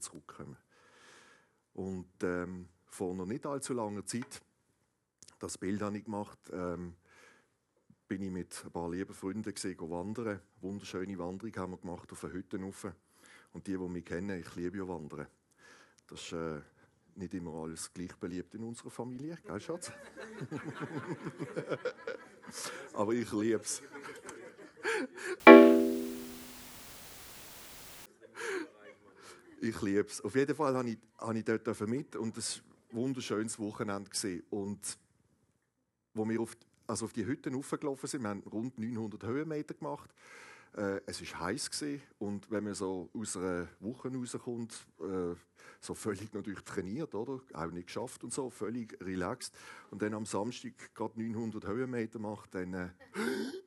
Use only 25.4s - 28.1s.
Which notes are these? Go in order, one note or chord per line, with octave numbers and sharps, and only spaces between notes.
B3 E4 G4 B4 D5 E5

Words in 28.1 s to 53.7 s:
Ich liebe es. Auf jeden Fall habe ich, ich dort mit und ein wunderschönes Wochenende gesehen. Und wo wir auf, also auf die Hütten hochgelaufen sind, wir haben rund 900 Höhenmeter gemacht. Äh, es war heiß und wenn man so aus einer Woche rauskommt, äh, so völlig natürlich trainiert, oder? auch nicht geschafft und so, völlig relaxed und dann am Samstag gerade 900 Höhenmeter macht, dann äh,